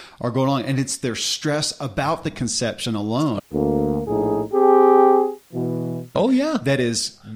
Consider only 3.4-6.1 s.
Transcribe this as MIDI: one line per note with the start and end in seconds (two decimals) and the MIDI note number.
3.52 4.01 38
3.52 4.01 58
4.07 4.43 34
4.07 4.43 45
4.07 4.43 63
4.07 4.43 68
4.52 5.31 60
4.52 5.31 67
4.52 5.31 68
5.53 6.01 47
5.53 6.01 52